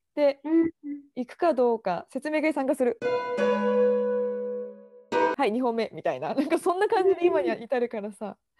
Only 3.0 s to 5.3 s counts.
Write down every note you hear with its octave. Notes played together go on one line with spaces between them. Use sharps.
B4 F5
G#3 B4 C#5
D#4 E4 G4 A4 B4 C5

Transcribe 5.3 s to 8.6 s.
はい2本目みたいな。なんかそんな感じで今には至るからさ。